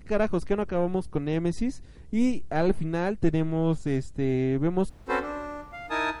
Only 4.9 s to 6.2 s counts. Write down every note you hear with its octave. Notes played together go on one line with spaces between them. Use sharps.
C4 C#4 F#4 A4 B4 C5
D4
F5
D#4 E4 A#4 G#5 A5 D#6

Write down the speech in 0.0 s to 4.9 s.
carajos que no acabamos con Nemesis y al final tenemos este vemos